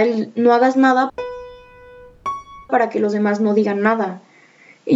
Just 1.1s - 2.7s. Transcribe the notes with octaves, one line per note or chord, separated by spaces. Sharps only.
B4
C#6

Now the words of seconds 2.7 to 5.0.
para que los demás no digan nada. Y